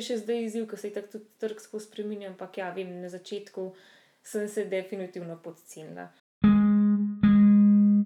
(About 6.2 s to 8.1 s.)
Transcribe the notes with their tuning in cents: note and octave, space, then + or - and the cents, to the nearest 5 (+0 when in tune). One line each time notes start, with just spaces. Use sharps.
G#3 -5
G#3 -20